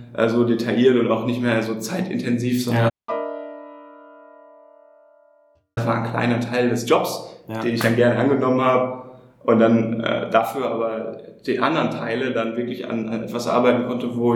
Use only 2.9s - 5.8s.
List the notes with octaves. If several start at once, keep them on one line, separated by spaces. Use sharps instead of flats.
D4 A#4 D#5 E5 B5 D6